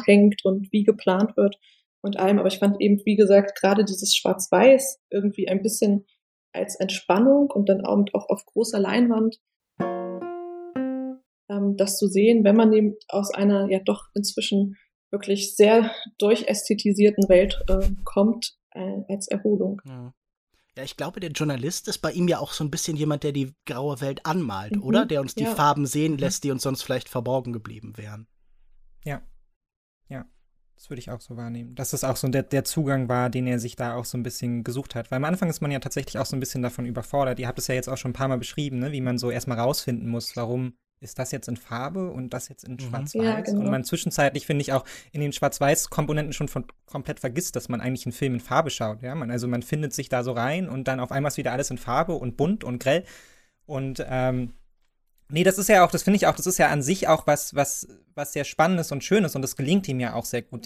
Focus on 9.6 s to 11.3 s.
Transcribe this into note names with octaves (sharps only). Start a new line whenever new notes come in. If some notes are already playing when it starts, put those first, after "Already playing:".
F#3 A#3 F4 C#5
F4
C4